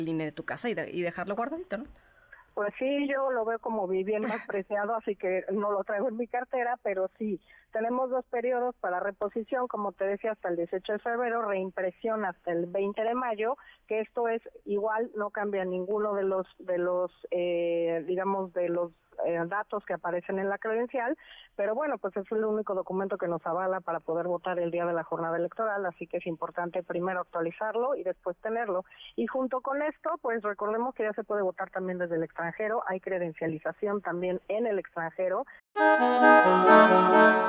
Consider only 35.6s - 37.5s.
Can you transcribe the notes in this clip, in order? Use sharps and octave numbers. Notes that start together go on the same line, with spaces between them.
D#4 G#4
B3
D#4 G#4
F#3
A3 D#4 A4
F#3
A3 D#4 A4